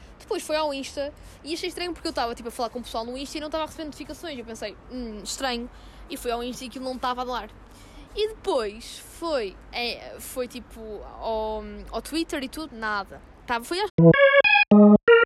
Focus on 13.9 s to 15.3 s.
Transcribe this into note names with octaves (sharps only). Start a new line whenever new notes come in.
E3
C#5
G#5
G#3
A#4